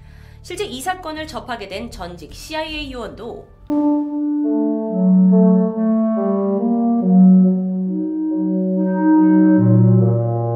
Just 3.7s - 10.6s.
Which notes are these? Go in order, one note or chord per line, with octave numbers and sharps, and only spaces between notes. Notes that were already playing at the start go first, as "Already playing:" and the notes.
Already playing: D4
D4
A3
F#3
A3
A3
G3
A#3
F#3
F#3
D#4
F#3
D#4
F#3
A#2
A#2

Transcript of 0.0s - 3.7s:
실제 이 사건을 접하게 된 전직 CIA 요원도